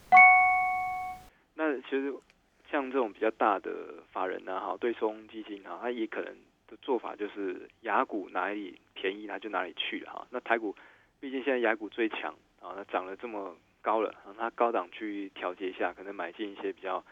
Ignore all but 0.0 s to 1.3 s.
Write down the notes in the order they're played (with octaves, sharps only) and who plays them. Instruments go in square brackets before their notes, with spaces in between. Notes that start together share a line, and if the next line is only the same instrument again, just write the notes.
[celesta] F#5 C#6 C#7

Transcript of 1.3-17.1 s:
那其实像这种比较大的法人呢，哈，对冲基金哈，他也可能的做法就是雅股哪里便宜，他就哪里去了哈。那台股毕竟现在雅股最强啊，那涨了这么高了，让它高档去调节一下，可能买进一些比较